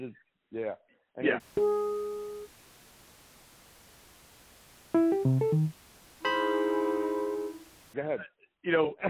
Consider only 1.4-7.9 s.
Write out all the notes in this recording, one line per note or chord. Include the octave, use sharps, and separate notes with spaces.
G#4
E4
G4
C3
A4
D#3
G#2 D#4 E4 G#4 C5 B5